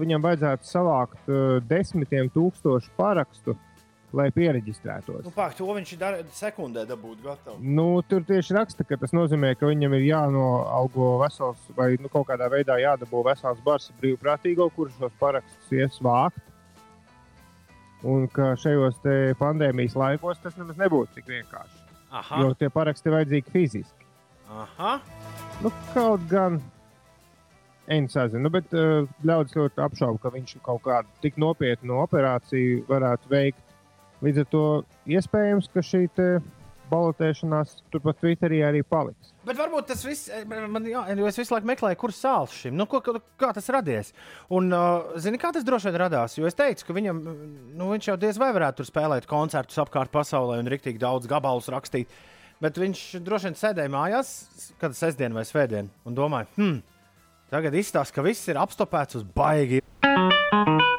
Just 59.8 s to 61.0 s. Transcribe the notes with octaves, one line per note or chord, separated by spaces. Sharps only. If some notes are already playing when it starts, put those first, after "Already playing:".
C#4
F#3
D5
G#3
D#3
B4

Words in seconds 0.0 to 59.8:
viņam vajadzētu savākt uh, desmitiem tūkstošu parakstu, lai pieregistrētos. Nu, Pāk, to viņš dara sekundē, dabūt gatavu. Nu, tur tieši raksta, ka tas nozīmē, ka viņam ir jānoalgo vesels vai nu, kaut kādā veidā jādabū vesels bars brīvprātīgo, kurš šos parakstus ies vākt. Un ka šajos te pandēmijas laikos tas nemaz nebūtu tik vienkārši. Aha. Jo tie paraksti vajadzīgi fiziski. Aha. Nu, kaut gan. Einsazinu, nu, bet uh, ļaudis ļoti apšauba, ka viņš kaut kādu tik nopietnu operāciju varētu veikt. Līdz ar to iespējams, ka šī balotēšanās turpat Twitterī arī paliks. Bet varbūt tas viss, eh, man, jā, es visu laiku meklēju, kurš sāls šim, nu, ko- kā tas radies. Un, uh, zini, kā tas droši vien radās? Jo es teicu, ka viņam, nu, viņš jau diez vai varētu tur spēlēt koncertus apkārt pasaulē un riktīgi daudz gabalus rakstīt. Bet viņš droši vien sēdēja mājās, kad sestdien vai svētdien, un domāja, hmm, tagad izstāsta, ka viss ir apstopēts uz baigi